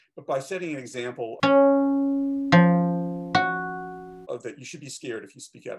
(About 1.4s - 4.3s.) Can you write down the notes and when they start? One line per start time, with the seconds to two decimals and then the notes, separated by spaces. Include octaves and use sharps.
1.43 C#4
2.52 F3
3.35 F#4